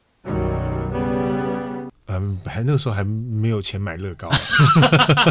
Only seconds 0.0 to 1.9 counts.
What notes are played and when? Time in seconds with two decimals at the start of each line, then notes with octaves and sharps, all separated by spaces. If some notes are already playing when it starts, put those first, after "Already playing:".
0.24 B1 F#2 D#3 F#3 G3
0.91 C#3 G3 B3